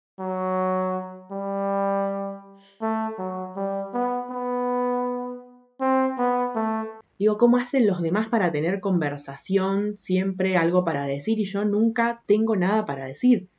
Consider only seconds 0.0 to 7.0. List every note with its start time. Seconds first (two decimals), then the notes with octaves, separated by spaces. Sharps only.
0.20 F#3
1.32 G3
2.82 A3
3.19 F#3
3.56 G3
3.94 B3
4.31 B3
5.81 C4
6.18 B3
6.56 A3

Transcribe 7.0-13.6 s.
digo, ¿cómo hacen los demás para tener conversación, siempre algo para decir y yo nunca tengo nada para decir?